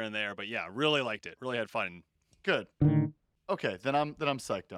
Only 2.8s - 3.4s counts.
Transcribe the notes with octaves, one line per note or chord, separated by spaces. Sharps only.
A2 D3 D#3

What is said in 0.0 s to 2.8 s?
and there, but yeah, really liked it. Really had fun. Good.